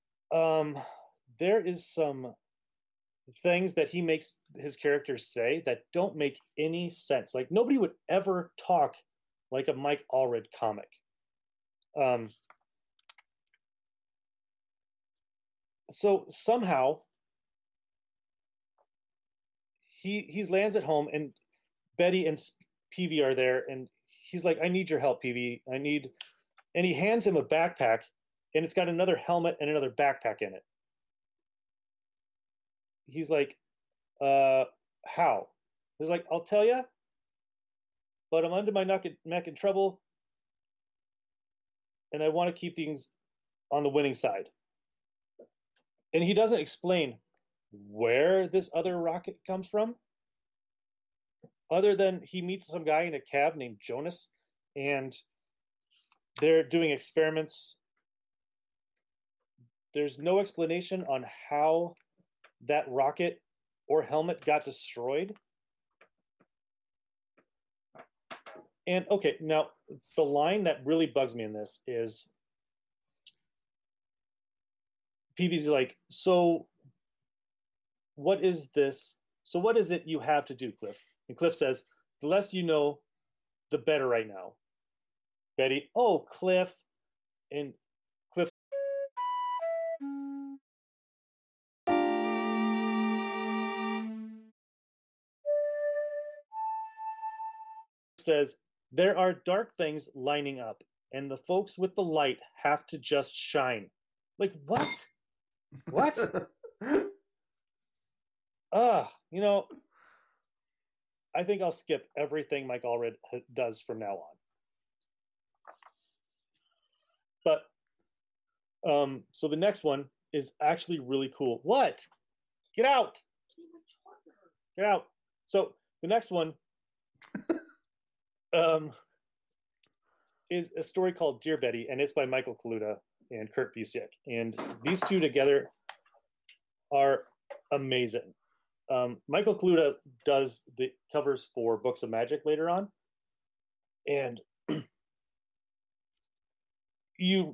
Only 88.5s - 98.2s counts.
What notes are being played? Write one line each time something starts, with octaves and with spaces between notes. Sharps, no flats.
C#5
B5
E5
C#4
A3 D4 F4 G4 A#5 D6
D5
A5